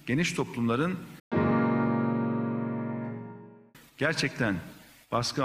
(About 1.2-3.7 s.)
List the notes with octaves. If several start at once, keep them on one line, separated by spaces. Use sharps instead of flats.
A#2 C#3 E3 F#3 G#3 A#3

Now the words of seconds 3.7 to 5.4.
gerçekten baskı